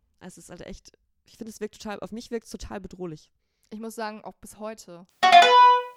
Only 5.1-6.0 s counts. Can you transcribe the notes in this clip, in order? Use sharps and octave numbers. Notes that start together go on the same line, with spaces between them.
F#4
F4
B4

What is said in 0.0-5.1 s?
es ist halt echt, ich finde, es wirkt total, auf mich wirkt es total bedrohlich. Ich muss sagen, auch bis heute.